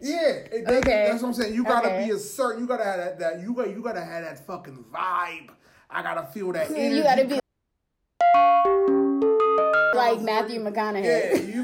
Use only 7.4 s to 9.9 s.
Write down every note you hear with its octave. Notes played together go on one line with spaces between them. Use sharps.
F5
C#6
G4
C#4
A4
D#6
D#5
F6